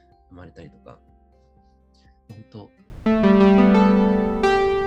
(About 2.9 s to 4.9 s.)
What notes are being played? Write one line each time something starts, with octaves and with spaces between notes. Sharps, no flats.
A3
G3
G3
B3
A4
G4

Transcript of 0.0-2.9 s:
生まれたりとか、本当